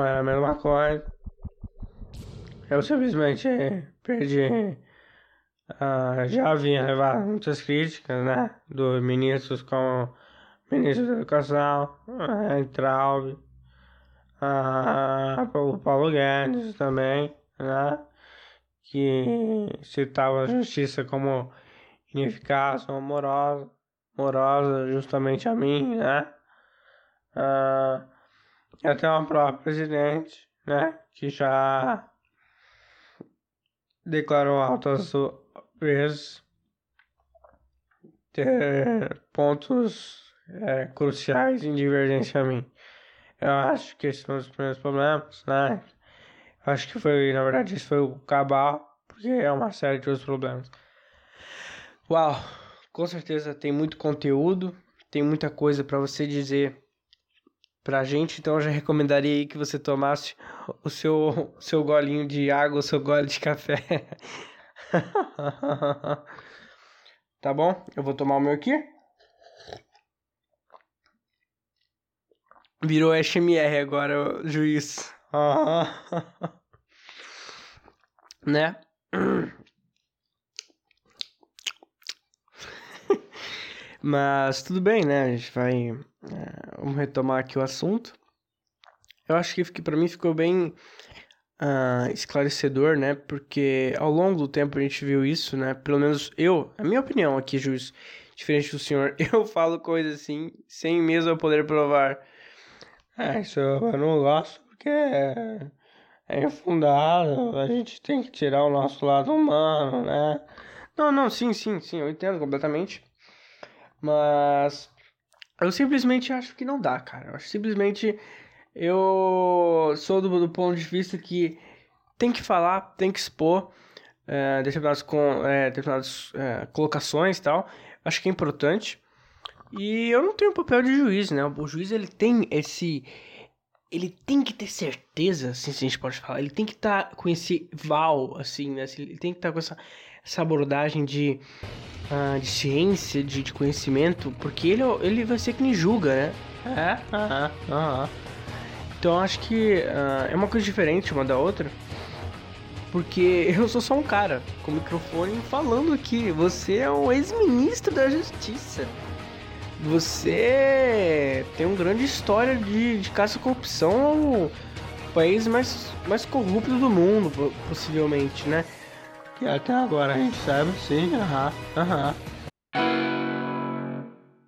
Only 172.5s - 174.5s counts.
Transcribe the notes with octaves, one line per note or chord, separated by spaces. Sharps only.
C#3 A#3 E4 B4 F#5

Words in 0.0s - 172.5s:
era a mesma coisa. Eu simplesmente perdi. Uh, já havia levado muitas críticas, né? Dos ministros como ministro da Educação, uh, Traub, uh, o Paulo Guedes também, né? Que citava a justiça como ineficaz, amorosa, amorosa justamente a mim, né? Até o próprio presidente, né, que já declarou altas vezes ter pontos é, cruciais em divergência a mim. Eu acho que esses são os primeiros problemas, né? Acho que foi, na verdade, esse foi o cabal, porque é uma série de outros problemas. Uau, com certeza tem muito conteúdo, tem muita coisa para você dizer pra gente, então eu já recomendaria aí que você tomasse o seu, seu golinho de água, o seu gole de café. tá bom? Eu vou tomar o meu aqui. Virou SMR agora, juiz. né? Mas tudo bem, né? A gente vai. É, vamos retomar aqui o assunto. Eu acho que, para mim ficou bem uh, esclarecedor, né? Porque ao longo do tempo a gente viu isso, né? Pelo menos eu, a minha opinião aqui, juiz, diferente do senhor, eu falo coisas assim, sem mesmo eu poder provar. É, isso eu não gosto é, é infundado, a gente tem que tirar o nosso lado humano, né? Não, não, sim, sim, sim, eu entendo completamente. Mas eu simplesmente acho que não dá, cara. Eu acho simplesmente eu sou do, do ponto de vista que tem que falar, tem que expor é, determinadas, com, é, determinadas é, colocações e tal. Acho que é importante. E eu não tenho papel de juiz, né? O juiz ele tem esse. Ele tem que ter certeza, assim, se a gente pode falar. Ele tem que estar tá com esse val, assim, né? Ele tem que estar tá com essa, essa abordagem de uh, de ciência, de, de, conhecimento, porque ele, ele vai ser quem julga, né? É, ah, ah, Então acho que uh, é uma coisa diferente uma da outra. Porque eu sou só um cara com o microfone falando aqui. Você é um ex-ministro da justiça. Você tem uma grande história de, de caça à corrupção ao país mais, mais corrupto do mundo, possivelmente, né? que até agora a gente sabe, sim, aham, aham.